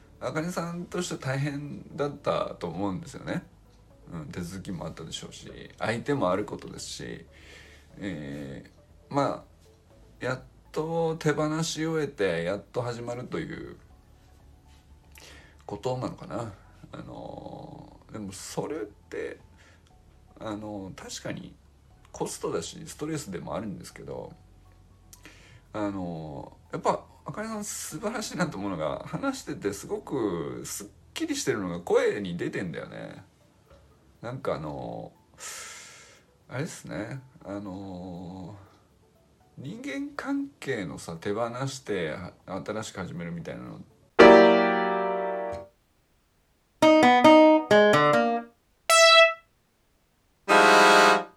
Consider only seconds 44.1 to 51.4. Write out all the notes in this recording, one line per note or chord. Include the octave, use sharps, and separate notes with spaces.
F#3 A#3 E4 G4 D5
D#4
B3
D#4
G#3
D3
A#3
E5
F3 G3 G#3 D#4 E4 F#4